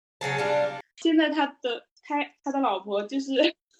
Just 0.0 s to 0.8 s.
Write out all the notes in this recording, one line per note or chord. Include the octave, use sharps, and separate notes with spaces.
C#3 F#3 G#4 A5
G3 D4 F4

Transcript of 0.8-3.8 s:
现在他的他他的老婆就是